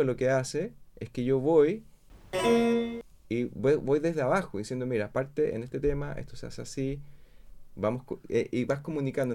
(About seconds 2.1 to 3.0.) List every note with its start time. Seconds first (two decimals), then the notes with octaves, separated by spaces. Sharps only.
2.33 F#3
2.39 E4
2.44 A#3